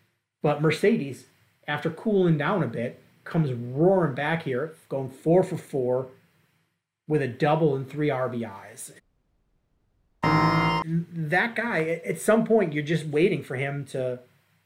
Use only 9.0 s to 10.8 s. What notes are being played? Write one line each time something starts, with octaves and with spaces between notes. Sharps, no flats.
A1 D#3 A#5 C6